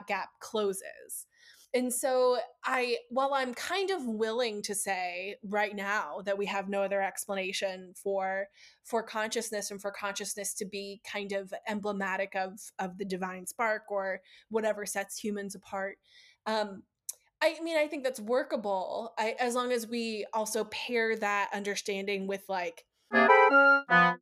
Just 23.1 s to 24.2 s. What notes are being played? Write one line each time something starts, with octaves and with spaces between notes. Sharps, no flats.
C3 A#3 D4 G#4
G#4 A4 C5 G5 B5
C#4 F6
F3 B3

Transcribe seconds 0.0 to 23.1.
gap closes. And so I while I'm kind of willing to say right now that we have no other explanation for for consciousness and for consciousness to be kind of emblematic of of the divine spark or whatever sets humans apart um I mean, I think that's workable. I, as long as we also pair that understanding with like